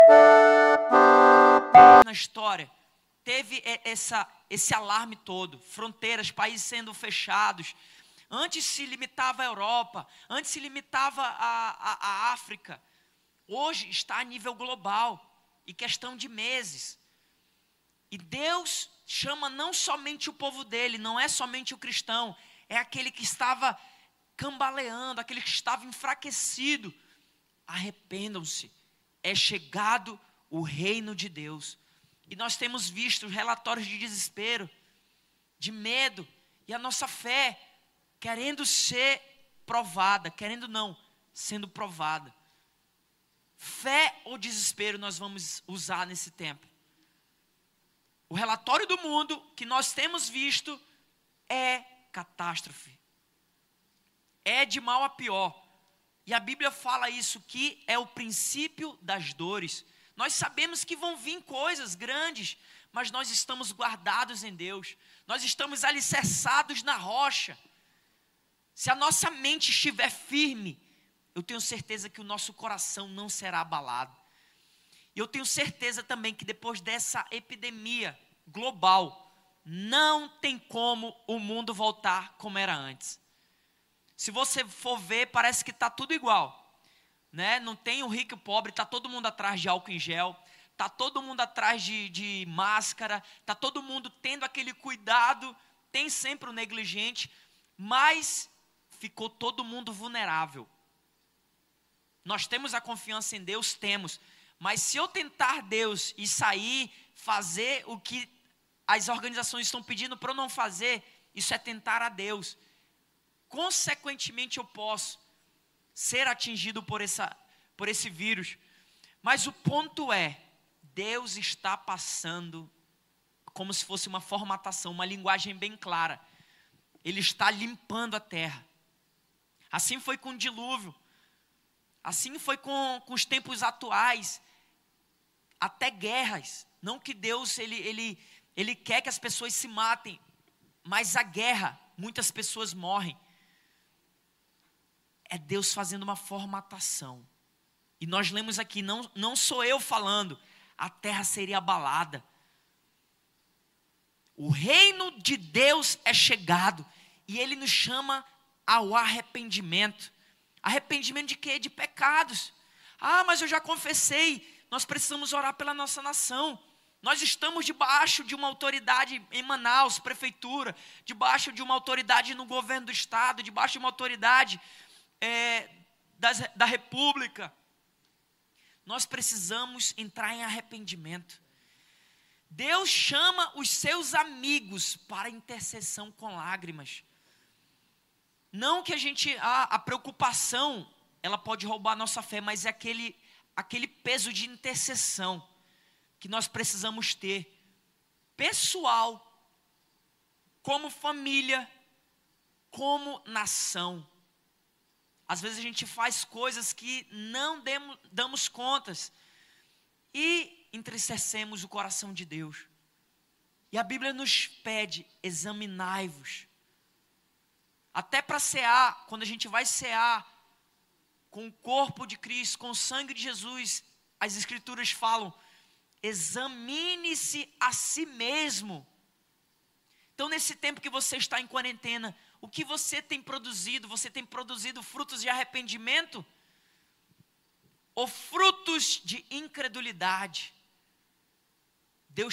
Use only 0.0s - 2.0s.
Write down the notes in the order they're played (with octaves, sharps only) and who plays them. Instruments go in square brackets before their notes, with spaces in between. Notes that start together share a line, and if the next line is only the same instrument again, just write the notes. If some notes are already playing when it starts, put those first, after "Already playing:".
Already playing: [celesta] E5
[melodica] D4 A4 D5 F#5
B3 D4 G4 C5
[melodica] B3 D4 G4 C5 [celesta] F#5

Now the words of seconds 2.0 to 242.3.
na história teve essa, esse alarme todo. Fronteiras, países sendo fechados, Antes se limitava à Europa, antes se limitava à, África. Hoje está a nível global e questão de meses. E Deus chama não somente o povo dele, não é somente o cristão, é aquele que estava cambaleando, aquele que estava enfraquecido. Arrependam-se, é chegado o reino de Deus. E nós temos visto relatórios de desespero, de medo, e a nossa fé querendo ser provada, querendo não, sendo provada. Fé ou desespero nós vamos usar nesse tempo? O relatório do mundo que nós temos visto é catástrofe. É de mal a pior. E a Bíblia fala isso que é o princípio das dores. Nós sabemos que vão vir coisas grandes, mas nós estamos guardados em Deus. Nós estamos alicerçados na rocha. Se a nossa mente estiver firme, eu tenho certeza que o nosso coração não será abalado. E eu tenho certeza também que depois dessa epidemia global, não tem como o mundo voltar como era antes. Se você for ver, parece que está tudo igual. Né? Não tem o rico e o pobre, está todo mundo atrás de álcool em gel, está todo mundo atrás de, de máscara, está todo mundo tendo aquele cuidado, tem sempre o negligente, mas ficou todo mundo vulnerável. Nós temos a confiança em Deus? Temos. Mas se eu tentar Deus e sair, fazer o que as organizações estão pedindo para eu não fazer, isso é tentar a Deus. Consequentemente, eu posso ser atingido por, essa, por esse vírus. Mas o ponto é: Deus está passando como se fosse uma formatação, uma linguagem bem clara. Ele está limpando a terra. Assim foi com o dilúvio. Assim foi com, com os tempos atuais. Até guerras. Não que Deus ele, ele, Ele quer que as pessoas se matem, mas a guerra, muitas pessoas morrem. É Deus fazendo uma formatação. E nós lemos aqui, não, não sou eu falando, a terra seria abalada. O reino de Deus é chegado e ele nos chama ao arrependimento. Arrependimento de quê? De pecados. Ah, mas eu já confessei. Nós precisamos orar pela nossa nação. Nós estamos debaixo de uma autoridade em Manaus, prefeitura, debaixo de uma autoridade no governo do estado, debaixo de uma autoridade é, das, da república. Nós precisamos entrar em arrependimento. Deus chama os seus amigos para intercessão com lágrimas. Não que a gente, a, a preocupação, ela pode roubar a nossa fé, mas é aquele, aquele peso de intercessão que nós precisamos ter, pessoal, como família, como nação. Às vezes a gente faz coisas que não demos, damos contas e entristecemos o coração de Deus. E a Bíblia nos pede: examinai-vos. Até para cear, quando a gente vai cear com o corpo de Cristo, com o sangue de Jesus, as Escrituras falam: examine-se a si mesmo. Então, nesse tempo que você está em quarentena, o que você tem produzido? Você tem produzido frutos de arrependimento? Ou frutos de incredulidade? Deus